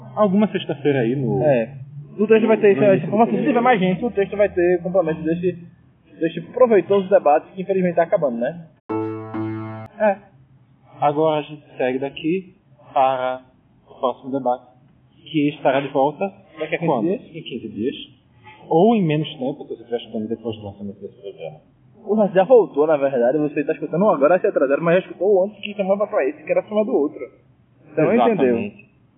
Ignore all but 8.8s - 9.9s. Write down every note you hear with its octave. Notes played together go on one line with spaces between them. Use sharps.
A2 A4
A2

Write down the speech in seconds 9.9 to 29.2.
É. Agora a gente segue daqui para o próximo debate, que estará de volta Daqui a 15 quando? dias? Em 15 dias. Ou em menos tempo, se você estiver escutando depois do lançamento desse programa. O Rato já voltou, na verdade. Você está escutando agora se atrasado, mas já escutou o antes que chamava pra esse, que era acima do outro. Você não entendeu. Exatamente.